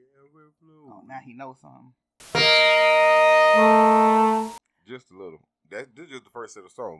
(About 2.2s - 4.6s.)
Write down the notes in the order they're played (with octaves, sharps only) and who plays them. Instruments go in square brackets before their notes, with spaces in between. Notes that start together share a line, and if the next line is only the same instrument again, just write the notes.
[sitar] A#3 [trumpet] D#5
[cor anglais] A3